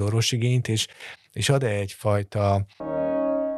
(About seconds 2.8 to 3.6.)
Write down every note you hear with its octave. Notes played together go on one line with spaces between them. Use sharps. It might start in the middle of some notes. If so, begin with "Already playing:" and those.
Already playing: D#2 D#3 G3 A#3 C#4 D#4